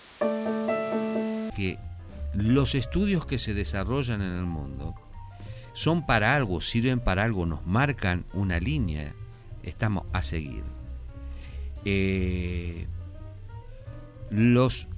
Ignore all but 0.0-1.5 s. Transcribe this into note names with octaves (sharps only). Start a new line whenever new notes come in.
A3 D5
A3
A3 E5
A3
A3